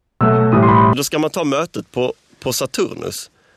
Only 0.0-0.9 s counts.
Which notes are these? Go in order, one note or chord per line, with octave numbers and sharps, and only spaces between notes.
B2 F#3 A3 E6
A2 E3 G3 D#6
C6
B5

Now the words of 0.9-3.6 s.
Då ska man ta mötet på, på Saturnus.